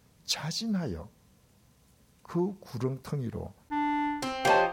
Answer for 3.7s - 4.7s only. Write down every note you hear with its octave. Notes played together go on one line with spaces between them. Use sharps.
D4
C4
F3 D#4 G4 C5 C#5 A5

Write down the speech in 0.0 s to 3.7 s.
자진하여 그 구렁텅이로